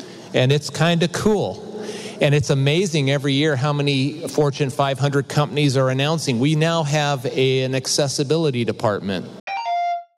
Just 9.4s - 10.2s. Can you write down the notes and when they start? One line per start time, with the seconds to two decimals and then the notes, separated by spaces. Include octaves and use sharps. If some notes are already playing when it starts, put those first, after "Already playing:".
9.49 G5
9.57 A#5
9.66 F5